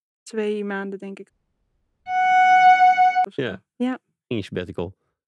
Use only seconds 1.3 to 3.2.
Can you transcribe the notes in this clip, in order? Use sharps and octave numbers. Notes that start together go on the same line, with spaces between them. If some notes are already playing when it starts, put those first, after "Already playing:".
F#5